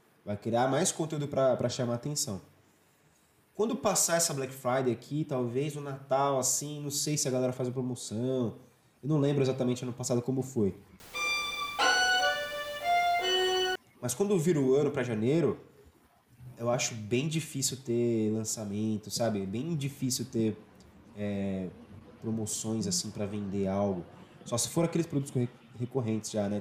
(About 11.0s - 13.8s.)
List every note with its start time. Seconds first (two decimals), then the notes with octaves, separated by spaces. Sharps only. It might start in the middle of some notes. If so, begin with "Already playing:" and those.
11.14 D6
11.79 F#5 F#6
12.22 D5
12.83 F5
13.21 F#4 F#6